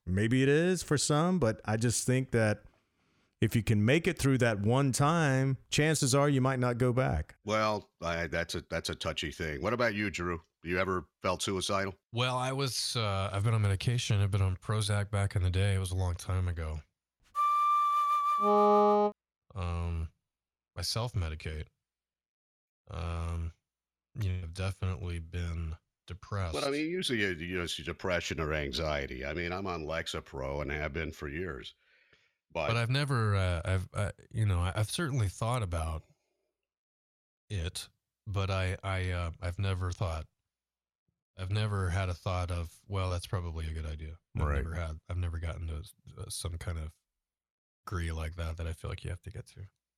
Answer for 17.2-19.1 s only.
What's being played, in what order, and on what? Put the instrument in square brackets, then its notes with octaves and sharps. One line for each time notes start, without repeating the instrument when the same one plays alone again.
[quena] D6
[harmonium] G#3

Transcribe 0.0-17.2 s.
Maybe it is for some, but I just think that if you can make it through that one time, chances are you might not go back. Well, I, that's a that's a touchy thing. What about you, Drew? You ever felt suicidal? Well, I was. Uh, I've been on medication. I've been on Prozac back in the day. It was a long time ago.